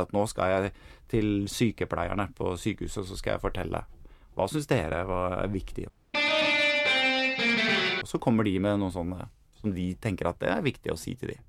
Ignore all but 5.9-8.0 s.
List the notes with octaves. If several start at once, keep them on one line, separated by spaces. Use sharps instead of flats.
D4
D#4
D4
C4
A#3
A3
G3
F#3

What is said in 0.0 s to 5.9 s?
at nå skal jeg til sykepleierne på sykehuset, så skal jeg fortelle hva syns dere var viktig.